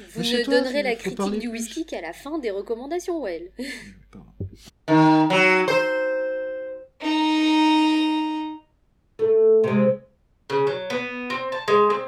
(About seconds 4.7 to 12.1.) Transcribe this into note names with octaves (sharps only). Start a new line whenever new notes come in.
D#3
F#3
C5
D#4 A#5
A3
C3 G#3
C#3
F#3
B3
C4
A5
G#3
C4